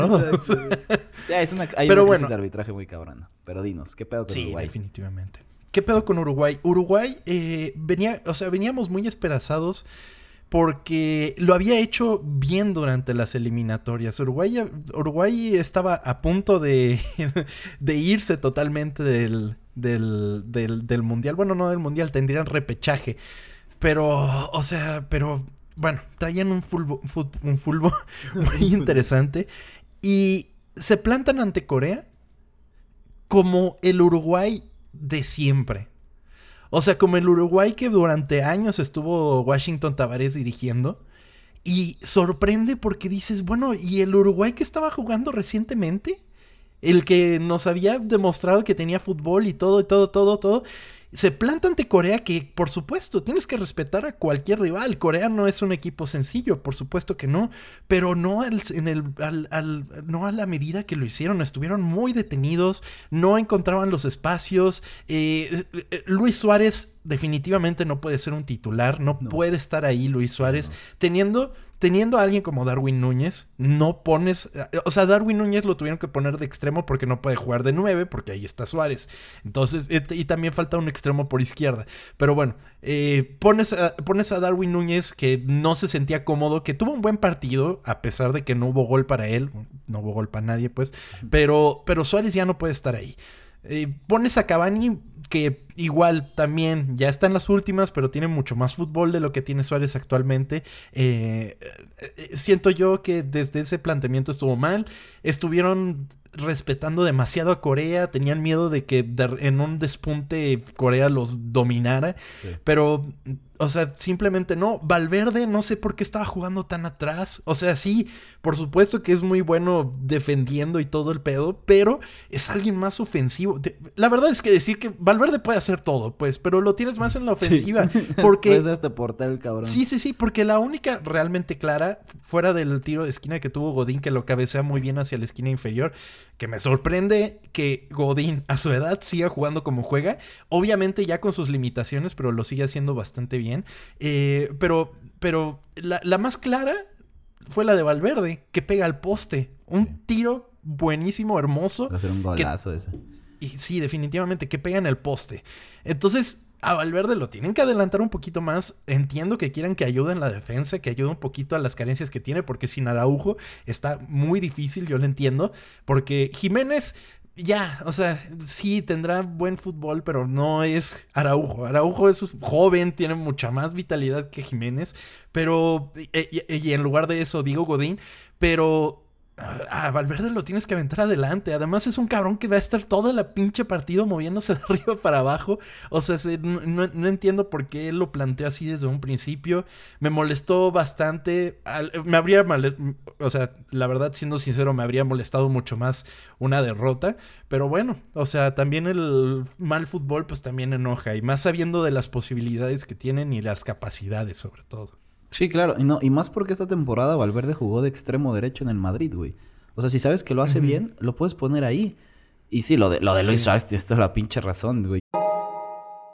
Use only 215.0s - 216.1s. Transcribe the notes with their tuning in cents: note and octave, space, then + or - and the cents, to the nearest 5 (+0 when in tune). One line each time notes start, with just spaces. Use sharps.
G#4 +0 D#5 +0 A#5 +20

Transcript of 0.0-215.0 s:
O sea, Sí, es una, hay Pero una bueno. de arbitraje muy cabrona. Pero dinos, ¿qué pedo con sí, Uruguay? definitivamente. ¿Qué pedo con Uruguay? Uruguay eh, venía, o sea, veníamos muy esperanzados porque lo había hecho bien durante las eliminatorias. Uruguay, Uruguay estaba a punto de, de irse totalmente del, del, del, del mundial. Bueno, no del mundial, tendrían repechaje. Pero, o sea, pero bueno, traían un fulbo, un fulbo muy interesante. Y se plantan ante Corea como el Uruguay de siempre. O sea, como el Uruguay que durante años estuvo Washington Tavares dirigiendo. Y sorprende porque dices, bueno, ¿y el Uruguay que estaba jugando recientemente? El que nos había demostrado que tenía fútbol y todo, y todo, todo, todo. Se planta ante Corea que, por supuesto, tienes que respetar a cualquier rival. Corea no es un equipo sencillo, por supuesto que no, pero no, en el, no a la medida que lo hicieron. Estuvieron muy detenidos, no encontraban los espacios. Eh, eh, Luis Suárez definitivamente no puede ser un titular, no, puede estar ahí Luis Suárez, teniendo teniendo a alguien como Darwin Núñez, no pones. O sea, Darwin Núñez lo tuvieron que poner de extremo porque no puede jugar de nueve, porque ahí está Suárez. Entonces, y también falta un extremo por izquierda. Pero bueno, eh, pones, a, pones a Darwin Núñez que no se sentía cómodo, que tuvo un buen partido, a pesar de que no hubo gol para él. No hubo gol para nadie, pues. Pero, pero Suárez ya no puede estar ahí. Eh, pones a Cavani que igual también ya está en las últimas, pero tiene mucho más fútbol de lo que tiene Suárez actualmente. Eh, eh, siento yo que desde ese planteamiento estuvo mal. Estuvieron respetando demasiado a Corea, tenían miedo de que en un despunte Corea los dominara, pero o sea, simplemente no. Valverde no sé por qué estaba jugando tan atrás. O sea, sí, por supuesto que es muy bueno defendiendo y todo el pedo, pero es alguien más ofensivo. La verdad es que decir que Valverde puede hacer todo, pues, pero lo tienes más en la ofensiva. Porque. Puedes hasta portar el cabrón. Sí, sí, sí, porque la única realmente clara, fuera del tiro de esquina que tuvo Godín, que lo cabecea muy bien hacia la esquina inferior, que me sorprende que Godín a su edad siga jugando como juega. Obviamente ya con sus limitaciones, pero lo sigue haciendo bastante bien. Eh, pero pero la, más clara fue la de Valverde, que pega al poste. Un tiro buenísimo, hermoso. Va a ser un golazo ese. Y sí, definitivamente, que pega en el poste. Entonces, a Valverde lo tienen que adelantar un poquito más. Entiendo que quieran que ayude en la defensa, que ayude un poquito a las carencias que tiene, porque sin Araujo está muy difícil, yo lo entiendo. Porque Jiménez, ya, o sea, sí tendrá buen fútbol, pero no es Araujo. Araujo es joven, tiene mucha más vitalidad que Jiménez, pero, y en lugar de eso digo Godín, pero a Valverde lo tienes que aventar adelante. Además, es un cabrón que va a estar todo el pinche partido moviéndose de arriba para abajo. O sea, no, entiendo por qué él lo planteó así desde un principio. Me molestó bastante. me habría. o sea, la verdad, siendo sincero, me habría molestado mucho más una derrota. Pero bueno, o sea, también el mal fútbol, pues también enoja. Y más sabiendo de las posibilidades que tienen y las capacidades, sobre todo. Sí, claro. Y, no, y más porque esta temporada Valverde jugó de extremo derecho en el Madrid, güey. O sea, si sabes que lo hace bien, lo puedes poner ahí. Y sí, lo de, lo de Luis Suárez, esto es la pinche razón, güey.